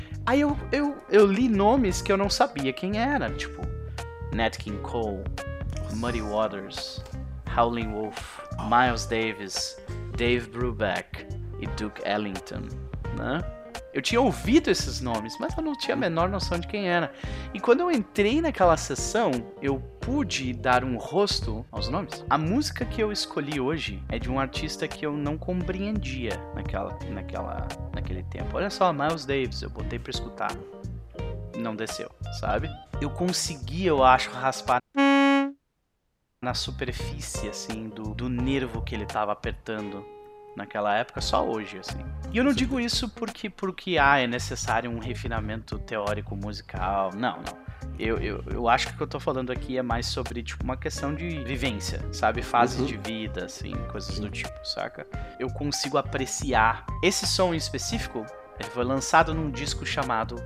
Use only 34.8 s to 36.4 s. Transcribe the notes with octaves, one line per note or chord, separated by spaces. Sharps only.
C#4